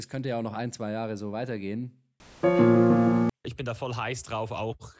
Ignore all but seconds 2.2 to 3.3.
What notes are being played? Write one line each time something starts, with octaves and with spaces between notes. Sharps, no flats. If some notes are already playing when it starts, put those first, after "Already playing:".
F3 C#5
A#2
F3
A#2
F3